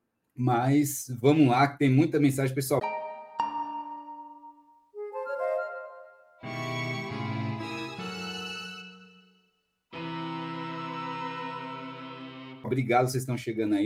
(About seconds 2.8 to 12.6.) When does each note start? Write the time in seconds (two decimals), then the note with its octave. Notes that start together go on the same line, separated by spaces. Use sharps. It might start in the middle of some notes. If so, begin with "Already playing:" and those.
2.81 D#5 G5 A#5
3.40 D4 A#5
4.94 G#4
5.13 C5 A5
5.26 C#5 F6
5.38 C5 D#5 F5
5.56 F6
6.43 B2 D#3 G#3 E4 G4 C#6
7.10 A2 C3 C#4 E4 F4 G#4
7.60 E4 G4 A#4 G#5 D#6 E6
7.98 F#3 A4 A#4 E6 F#6
9.93 C3 E3 B4 A#5 E6 D#7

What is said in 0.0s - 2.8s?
Mas vamos lá, que tem muita mensagem, pessoal.